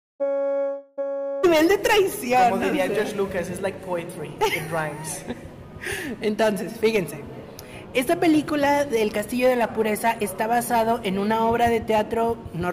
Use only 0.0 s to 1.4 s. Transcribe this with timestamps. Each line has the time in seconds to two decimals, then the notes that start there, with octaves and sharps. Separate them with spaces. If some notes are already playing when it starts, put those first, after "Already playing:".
0.20 C#4
0.98 C#4